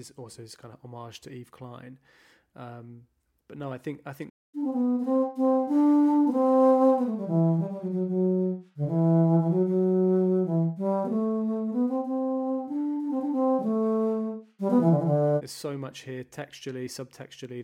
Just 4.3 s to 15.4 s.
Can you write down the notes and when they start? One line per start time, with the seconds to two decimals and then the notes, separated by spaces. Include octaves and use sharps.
4.55 D4
4.64 C4
4.73 B3
5.00 B3
5.05 C4
5.37 C4
5.68 D4
6.28 B3
6.32 C4
6.99 B3
7.06 A3
7.17 G3
7.28 E3
7.60 G3
7.70 G3
7.81 F#3
7.91 F#3
8.08 F#3
8.76 D3
8.87 E3
9.40 E3
9.50 F#3
9.66 F#3
10.46 E3
10.78 G3
11.05 B3
11.10 A3
11.73 B3
11.89 C4
12.05 C4
12.69 D4
13.00 D4
13.11 C4
13.21 D4
13.32 C4
13.60 G3
13.63 A3
14.60 G3
14.70 B3
14.81 E3
14.91 D3
14.99 E3
15.06 D3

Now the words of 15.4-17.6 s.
there's so much here textually, subtextually